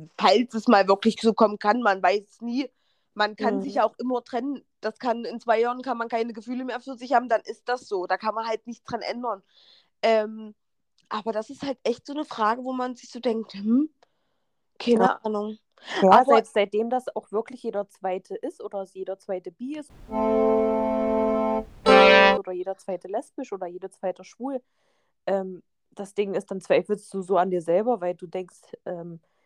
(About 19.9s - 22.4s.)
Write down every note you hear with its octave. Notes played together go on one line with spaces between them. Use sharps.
A3 C4 A4
G3 A3 C4 A4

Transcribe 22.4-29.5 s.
oder jeder Zweite lesbisch oder jeder Zweite schwul, ähm, das Ding ist, dann zweifelst du so an dir selber, weil du denkst, ähm,